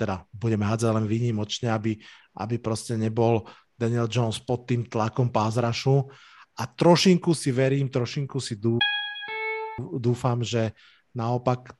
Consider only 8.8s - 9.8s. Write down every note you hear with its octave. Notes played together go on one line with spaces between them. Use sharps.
G#5
A4